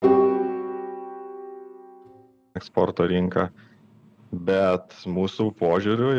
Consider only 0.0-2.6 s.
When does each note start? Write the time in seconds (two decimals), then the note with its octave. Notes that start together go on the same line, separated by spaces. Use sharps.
0.02 G3 C4 F#4 G4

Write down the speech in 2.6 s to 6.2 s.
eksporto rinka bet mūsų požiūriu